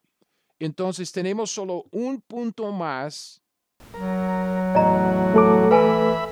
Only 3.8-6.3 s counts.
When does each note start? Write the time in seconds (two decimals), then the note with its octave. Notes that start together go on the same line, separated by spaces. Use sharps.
3.94 F#3 A#4
4.75 E2 A2 F#4 D5 D#5 A#5
5.34 A3 A4 D6
5.71 E3 B4 E5 G#5 A5 B5